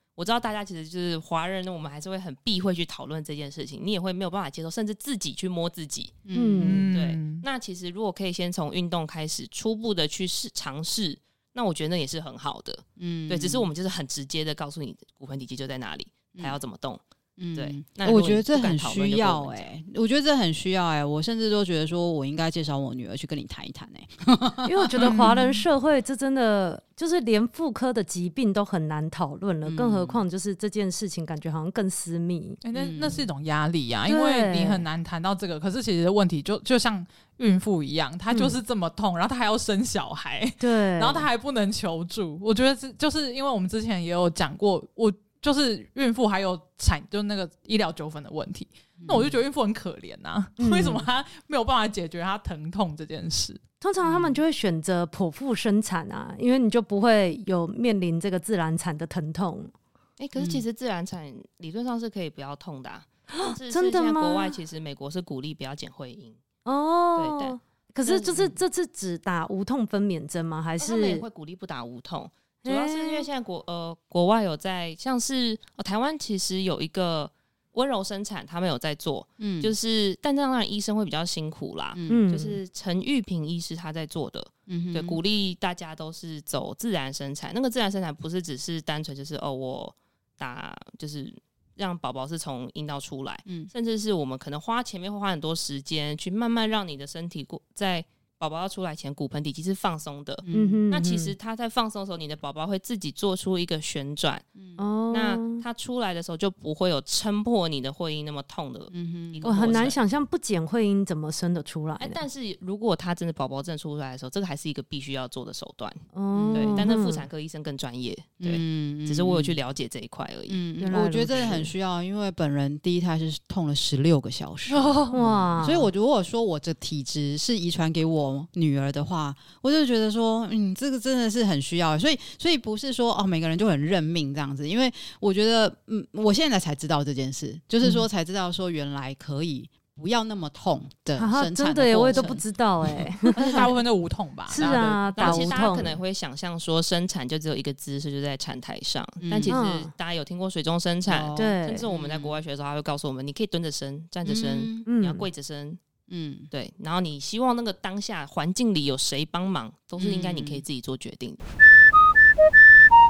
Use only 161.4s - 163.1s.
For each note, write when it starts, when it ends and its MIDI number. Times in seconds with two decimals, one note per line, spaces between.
161.60 161.89 93
161.93 162.11 87
162.15 162.31 93
162.38 162.48 75
162.53 162.87 93
162.91 163.05 82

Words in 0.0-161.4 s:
我知道大家其实就是华人，我们还是会很避讳去讨论这件事情，你也会没有办法接受，甚至自己去摸自己。嗯，对。那其实如果可以先从运动开始，初步的去试尝试。那我觉得那也是很好的，嗯，对，只是我们就是很直接的告诉你骨盆底肌就在哪里，还要怎么动，嗯，对。那我觉得这很需要哎，我觉得这很需要哎，我甚至都觉得说我应该介绍我女儿去跟你谈一谈哎， 因为我觉得华人社会这真的就是连妇科的疾病都很难讨论了，更何况就是这件事情感觉好像更私密，哎，那那是一种压力呀，因为你很难谈到这个，可是其实问题就就像。孕妇一样，她就是这么痛，嗯、然后她还要生小孩，对，然后她还不能求助。我觉得这就是因为我们之前也有讲过，我就是孕妇还有产就那个医疗纠纷的问题，嗯、那我就觉得孕妇很可怜呐、啊，嗯、为什么她没有办法解决她疼痛这件事？通常他们就会选择剖腹生产啊，因为你就不会有面临这个自然产的疼痛。哎、欸，可是其实自然产理论上是可以不要痛的、啊， 嗯、是真的吗？国外其实美国是鼓励不要剪会阴。哦，对对，可是就是这次只打无痛分娩针吗？还是、哦、他们也会鼓励不打无痛？主要是因为现在国呃国外有在，像是、哦、台湾其实有一个温柔生产，他们有在做，嗯，就是但当然医生会比较辛苦啦，嗯，就是陈玉平医师他在做的，嗯哼，对，鼓励大家都是走自然生产。那个自然生产不是只是单纯就是哦我打就是。让宝宝是从阴道出来，嗯，甚至是我们可能花前面会花很多时间去慢慢让你的身体过在。宝宝要出来前，骨盆底肌是放松的。嗯哼，那其实他在放松的时候，你的宝宝会自己做出一个旋转。哦，那他出来的时候就不会有撑破你的会阴那么痛的。嗯哼，我很难想象不剪会阴怎么生得出来。哎，但是如果他真的宝宝真的出来的时候，这个还是一个必须要做的手段。哦，对，但是妇产科医生更专业。对，只是我有去了解这一块而已。嗯，我觉得真的很需要，因为本人第一胎是痛了十六个小时。哇，所以我如果说我的体质是遗传给我。女儿的话，我就觉得说，嗯，这个真的是很需要，所以，所以不是说哦，每个人就很认命这样子，因为我觉得，嗯，我现在才知道这件事，就是说才知道说原来可以不要那么痛的生产的过程，真的，我也都不知道哎，大部分都无痛吧？是啊，但其实大家可能会想象说，生产就只有一个姿势，就在产台上，但其实大家有听过水中生产，对，甚至我们在国外学的时候，他会告诉我们，你可以蹲着生，站着生，你要跪着生。嗯，对，然后你希望那个当下环境里有谁帮忙，都是应该你可以自己做决定的。